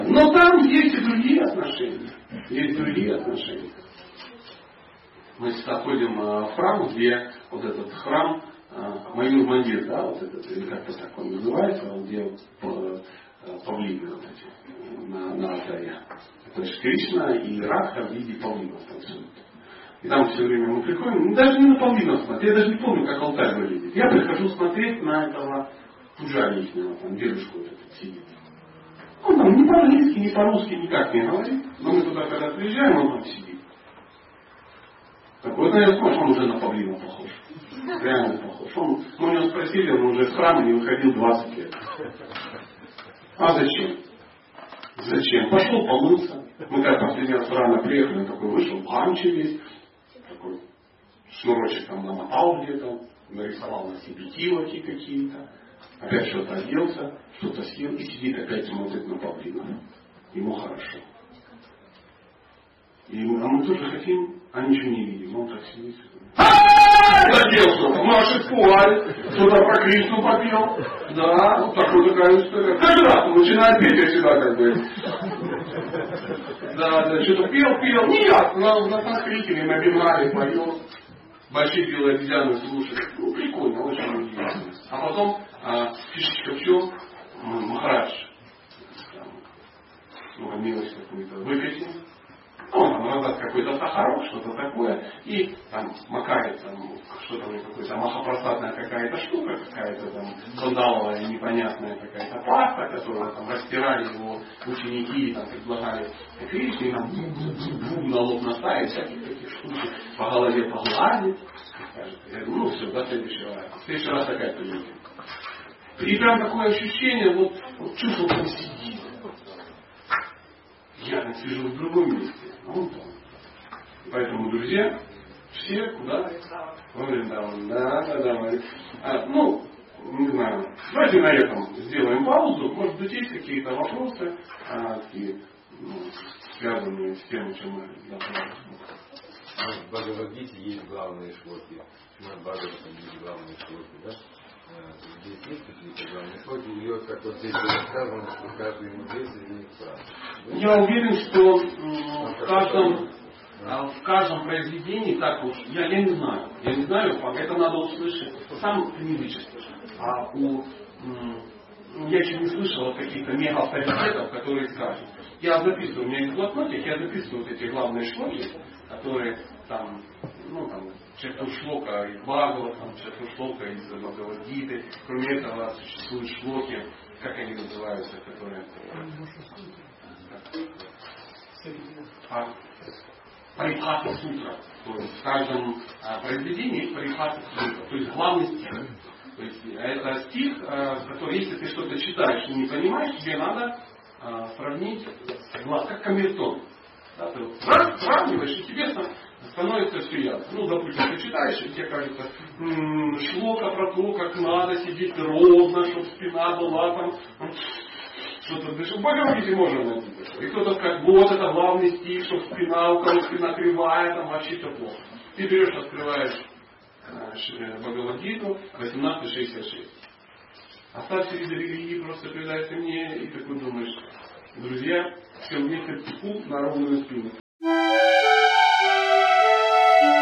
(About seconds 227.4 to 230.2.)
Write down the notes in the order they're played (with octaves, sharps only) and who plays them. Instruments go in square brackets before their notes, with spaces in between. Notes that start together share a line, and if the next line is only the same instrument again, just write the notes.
[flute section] E4 [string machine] G5
[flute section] C#5 [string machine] F#5
[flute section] A4
A5
[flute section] G4 [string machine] E5
[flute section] F#5
A4
F#5
D4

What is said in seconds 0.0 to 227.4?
Но там есть и другие отношения. Есть другие отношения. Мы сейчас ходим э, в храм, где вот этот храм Маюр Мандир, да, вот этот, или как-то так он называется, где э, павлины вот эти на, на алтаре. То есть Кришна и Радха в виде павлинов танцуют. И там все время мы приходим, ну, даже не на павлинов смотреть, я даже не помню, как алтарь выглядит. Я прихожу смотреть на этого пуджари ихнего, там дедушку этот сидит. Он там ни по-английски, ни по-русски никак не говорит. Но мы туда когда приезжаем, он там сидит. Так вот, наверное, смотришь, он уже на павлина похож. Реально похож. Он, мы у него спросили, он уже с храма не выходил 20 лет. А зачем? Зачем? Пошел помылся. Мы когда последний раз рано приехали, он такой вышел, в весь, такой шнурочек там намотал где-то, нарисовал на себе килоки какие-то, опять что-то оделся, что-то съел и сидит опять смотрит на павлина. Ему хорошо. И мы, а мы тоже хотим, а ничего не видим. Он так сидит. Заделся, машет вуаль, что-то про Кришну попел. Да, вот такой такая история. Каждый раз он начинает петь, я всегда как бы. Да, да, что-то пел, пел. Не ясно, на, на санскрите, на бингаре поет. Большие белые обезьяны слушают. Ну, прикольно, очень интересно. А потом а, чем? Махарадж. Ну, милость какую-то выкатил он там раздаст какой-то сахарок, что-то такое, и там макает там что-то какое-то махопросадная какая-то штука, какая-то там сандаловая непонятная какая-то паста, которую там растирали его ученики и там предлагали Кришне, там на лоб наставить, всякие такие штуки, по голове погладить, скажет, ну все, до следующего раза. В следующий раз опять придете. И прям такое ощущение, вот, вот чувство, он сидит. Я сижу в другом месте. Ну, поэтому, друзья, все куда? В Вриндаван. Да, да, да. А, ну, не знаю. Давайте на этом сделаем паузу. Может быть, есть какие-то вопросы, а, такие, ну, связанные с тем, чем мы. В Бхагавадгите есть главные шлоки. На Бхагаватам есть главные шлоки, да? Здесь есть какие-то главные шлоки, или вот как вот здесь было сказано, что каждый мудрец из них прав. Я уверен, что в каждом, а, в каждом произведении так уж, я, я не знаю, я не знаю, это надо услышать. Сам ты не вычислишь. А у, я еще не слышал от каких-то мега авторитетов, которые скажут. Я записываю, у меня есть блокнотик, я записываю вот эти главные шлоки, которые там, ну там, Чатушлока из Бхагава, там, Чатушлока из Бхагавадгиты. Кроме этого существуют шлоки, как они называются, которые... А, Парипхата сутра. То есть в каждом а, произведении есть Парипхата сутра. То есть главный стих. То есть это стих, а, который, если ты что-то читаешь и не понимаешь, тебе надо а, сравнить, как камертон. Да, ты сравниваешь, и тебе становится все ясно. Ну, допустим, ты читаешь, и тебе кажется, м-м, шлока про то, как надо сидеть ровно, чтобы спина была там, что-то дышит. В Бхагавадгите можно найти И кто-то скажет, вот это главный стих, чтобы спина, у кого спина кривая, там вообще все плохо. Ты берешь, открываешь э, Бхагавадгиту 18.66. Оставься виды религии, просто предайся мне, и такой думаешь, друзья, все вместе пух на ровную спину.